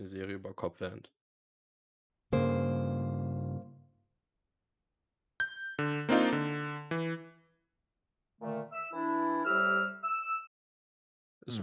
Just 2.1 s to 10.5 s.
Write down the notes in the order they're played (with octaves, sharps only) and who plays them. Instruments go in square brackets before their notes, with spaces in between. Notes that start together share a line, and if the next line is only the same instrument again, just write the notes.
[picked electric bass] G2 C#3 [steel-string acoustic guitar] A#3 C5
[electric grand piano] G6
D3
A#3 C4 D4 D#4 F4
D3
E3
[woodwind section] A#2 D3 D#3 A3
E5 E6
E3 D4 E4
A2 C3 G3 G4 E6 F6
E6